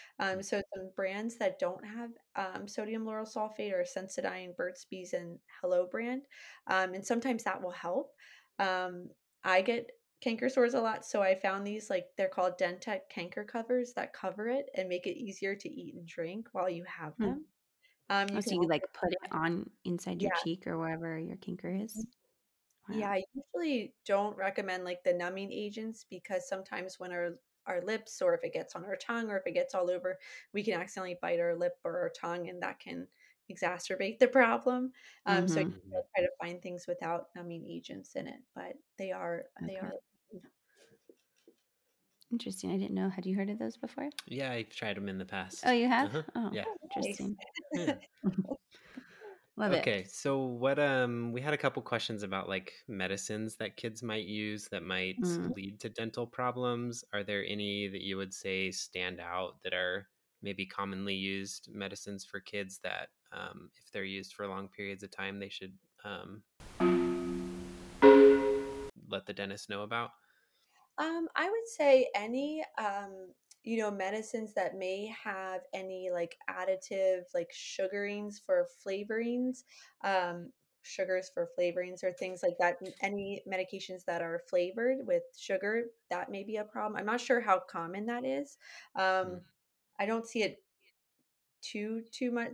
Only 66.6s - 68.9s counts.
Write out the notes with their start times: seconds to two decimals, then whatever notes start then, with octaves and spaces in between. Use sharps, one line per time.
66.80 F#3 C4 F4
68.02 C#4 G#4 C5